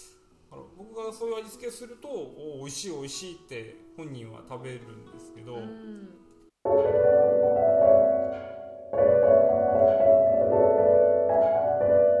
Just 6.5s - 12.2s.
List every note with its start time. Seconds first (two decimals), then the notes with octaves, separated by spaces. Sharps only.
6.65 A4 C#5
6.85 B4 D5
7.04 D5 F#5
7.23 B4 D5
7.43 F#5
7.56 E5
7.68 D5
7.81 C#5 E5
8.93 C#5
8.97 B4 D5
9.23 C#5 E5
9.49 D5 F#5
9.68 F#5
9.74 C#5 E5
10.00 C#5 E5
10.26 D5
10.33 C#5
10.41 B4 D5
10.52 A4 C#5
10.78 B4 D5
11.29 E5 G#5
11.55 D5 F#5
11.81 B4 D5